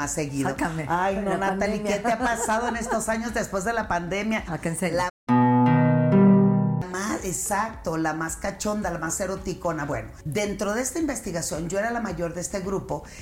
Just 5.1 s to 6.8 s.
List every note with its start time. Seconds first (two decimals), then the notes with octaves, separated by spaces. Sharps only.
5.28 B2
5.66 D#3
6.12 G3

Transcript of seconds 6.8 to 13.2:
más, exacto, la más cachonda, la más eroticona. Bueno, dentro de esta investigación, yo era la mayor de este grupo,